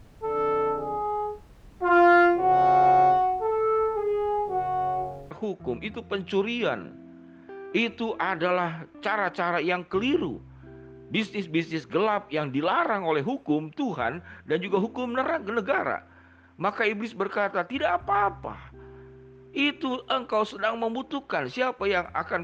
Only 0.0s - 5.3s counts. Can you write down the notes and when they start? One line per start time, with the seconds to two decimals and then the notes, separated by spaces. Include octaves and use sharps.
0.24 F2 D3 A4
0.77 G#4
1.83 F4
2.35 F2 C#3 F#4
3.42 A4
3.95 G#4
4.48 F#2 C#3 F#4